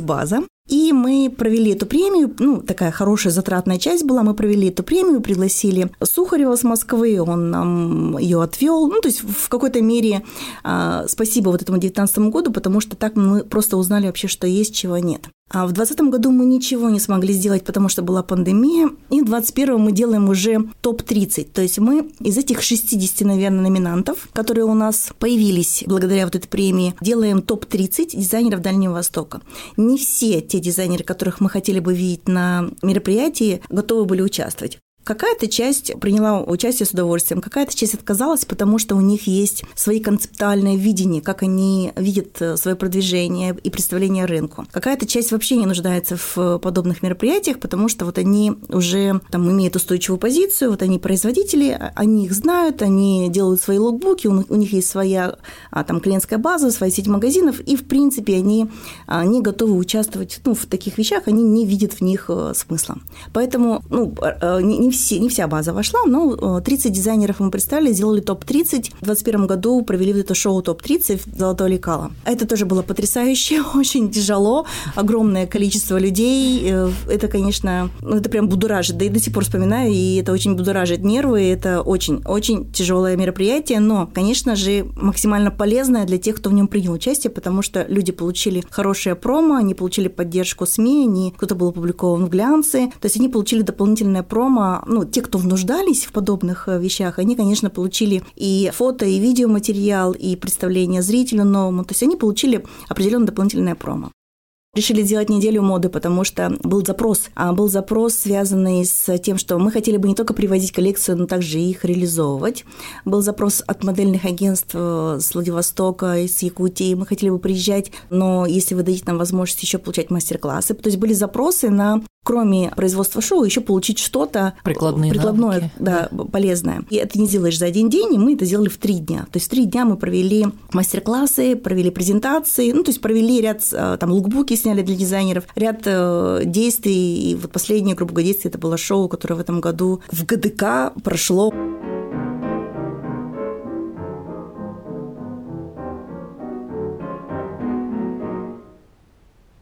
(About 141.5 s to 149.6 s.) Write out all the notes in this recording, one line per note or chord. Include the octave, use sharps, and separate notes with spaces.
G#3 C4 E4
F#3 A3 C#4
C3 D#3 G#3 B3
A2 E3 G3 C4 D#4
C#3 E3 G3 A#3 D#4
C3 D#3 G#3 B3 D#4
G#3 C#4 F4 A4 C#5
A#2 G3 C4 E4
F#2 D3 F3
F3 A#3 D#4 G#4
G#2 F3 G#3 C4
D3 F3 G#3 B3 D#4
G#2 F3 G#3 B3
F2 C3 E3
E2 B2 G3 C4 D#4
F3 A#3 C#4
G3 B3 D#4 F#4
F2 D3 F#3 A3
F3 G#3 C#4 F4
F#2 D#3 G3 C4 D#4
B2 G#3 B3 D#4 F#4
A2 F#3 B3
A#2 F#3 A#3 D#4 G#4